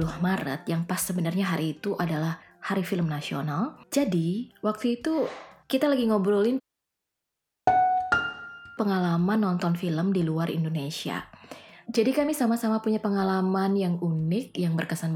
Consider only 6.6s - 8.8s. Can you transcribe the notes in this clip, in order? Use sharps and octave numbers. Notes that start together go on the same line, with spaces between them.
F#5
F6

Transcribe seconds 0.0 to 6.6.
Maret, yang pas sebenarnya hari itu adalah Hari Film Nasional. Jadi, waktu itu kita lagi ngobrolin